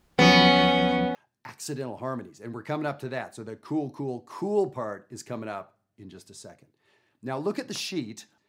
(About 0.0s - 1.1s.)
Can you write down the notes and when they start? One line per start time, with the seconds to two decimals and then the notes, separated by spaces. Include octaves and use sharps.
0.19 D2 F3 F#3 B3 C#4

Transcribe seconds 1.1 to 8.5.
accidental harmonies. And we're coming up to that. So the cool, cool, cool part is coming up in just a second. Now look at the sheet.